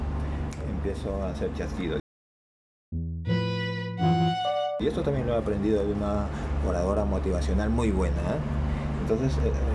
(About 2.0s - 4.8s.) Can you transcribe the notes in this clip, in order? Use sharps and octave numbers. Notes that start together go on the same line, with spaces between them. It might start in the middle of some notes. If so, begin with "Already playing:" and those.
E2
A2 F3 B4
F#2 E3 F4 F#5
D5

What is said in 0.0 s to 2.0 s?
Empiezo a hacer chasquidos.